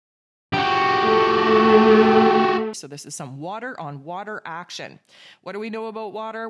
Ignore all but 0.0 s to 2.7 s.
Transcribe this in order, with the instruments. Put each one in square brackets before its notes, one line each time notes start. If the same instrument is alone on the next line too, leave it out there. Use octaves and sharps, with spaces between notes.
[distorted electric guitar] F#4 G4
[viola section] A3